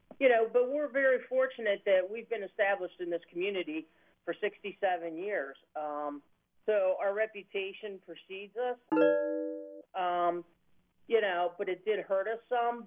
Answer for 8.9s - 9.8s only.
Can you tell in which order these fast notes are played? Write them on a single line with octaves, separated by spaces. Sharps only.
D#4 B4 D5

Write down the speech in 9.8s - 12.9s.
Um, you know, but it did hurt us some.